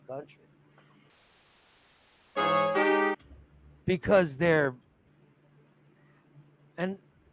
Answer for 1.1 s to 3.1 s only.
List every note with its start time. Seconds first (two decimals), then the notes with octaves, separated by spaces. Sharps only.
2.36 G#2 E3 G#4 C#5
2.75 G#3 D#4 G4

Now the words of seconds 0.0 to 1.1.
country